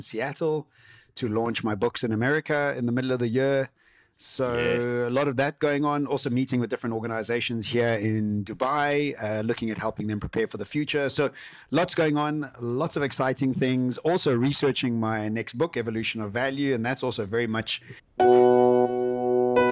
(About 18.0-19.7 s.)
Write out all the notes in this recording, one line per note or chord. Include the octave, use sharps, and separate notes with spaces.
B2 F#4
B2
B4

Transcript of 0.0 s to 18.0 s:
Seattle to launch my books in America in the middle of the year. So yes. a lot of that going on. Also meeting with different organizations here in Dubai, uh, looking at helping them prepare for the future. So lots going on, lots of exciting things. Also researching my next book, Evolution of Value, and that's also very much